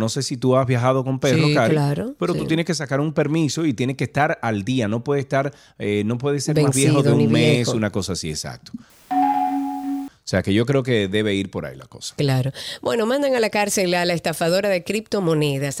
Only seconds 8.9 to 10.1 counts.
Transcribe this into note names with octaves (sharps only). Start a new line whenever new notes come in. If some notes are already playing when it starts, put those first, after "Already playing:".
C#4 F#5
G#5
F#5
C#4
C#4